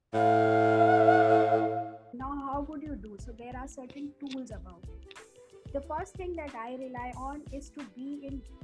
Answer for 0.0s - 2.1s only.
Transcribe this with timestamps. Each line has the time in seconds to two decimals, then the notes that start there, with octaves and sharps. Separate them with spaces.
0.14 A2 F5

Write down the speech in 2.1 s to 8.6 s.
Now, how would you do? So, there are certain tools about it the first thing that I rely on is to be in